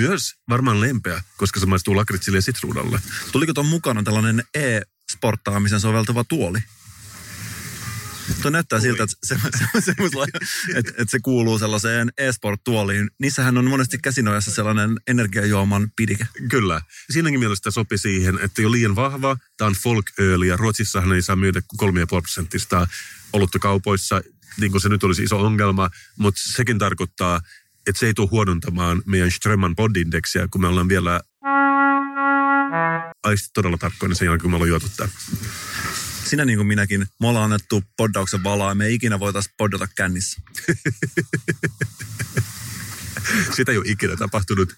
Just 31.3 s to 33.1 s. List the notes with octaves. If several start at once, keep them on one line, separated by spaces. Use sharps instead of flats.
C#4
C#4
E3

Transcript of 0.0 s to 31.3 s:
myös varmaan lempeä, koska se maistuu lakritsille ja sitruunalle. Tuliko tuon mukana tällainen e-sporttaamisen soveltava tuoli? Tuo näyttää siltä, että se, se, se, että, että se kuuluu sellaiseen e-sport-tuoliin. Niissähän on monesti käsinojassa sellainen energiajuoman pidike. Kyllä. Siinäkin mielestä sopi siihen, että jo liian vahva. Tämä on folk ja Ruotsissahan ei saa myydä 3,5 prosenttista olutta kaupoissa, niin kuin se nyt olisi iso ongelma, mutta sekin tarkoittaa, että se ei tule huonontamaan meidän Strömman bond-indeksiä, kun me ollaan vielä